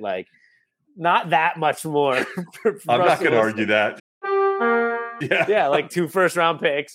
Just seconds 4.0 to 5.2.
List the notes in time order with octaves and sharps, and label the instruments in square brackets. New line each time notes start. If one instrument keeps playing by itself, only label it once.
[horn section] G4
A#3